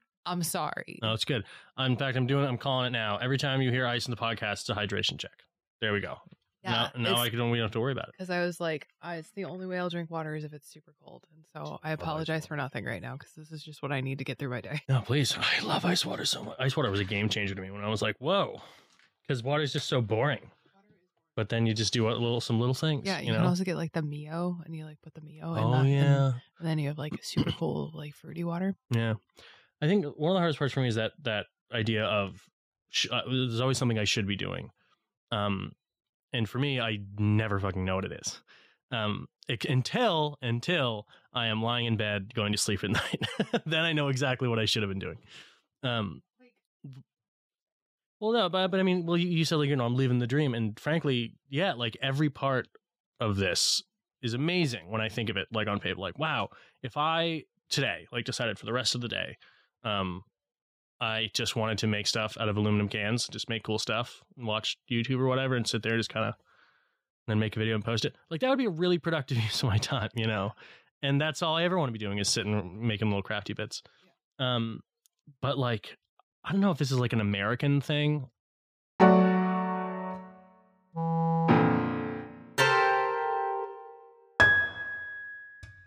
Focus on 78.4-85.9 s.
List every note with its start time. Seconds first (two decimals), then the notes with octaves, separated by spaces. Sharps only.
79.00 F#3 A3 F#4 D5 F#5
80.95 E3
81.48 F2 A#2 D3
82.58 G4 A4 A#4 C5
84.40 G#6